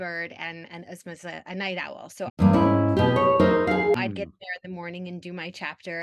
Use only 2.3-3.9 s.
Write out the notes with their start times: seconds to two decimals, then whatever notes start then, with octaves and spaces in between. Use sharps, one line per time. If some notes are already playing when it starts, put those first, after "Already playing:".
2.39 E2 G2 A#3
2.53 G#2 C#4 E4
2.97 B2 G4
3.16 C#5
3.40 D#4 A#4 C5 E5
3.67 G#4 F5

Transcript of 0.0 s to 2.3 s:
bird and and Uzma's a, a night owl. So mm.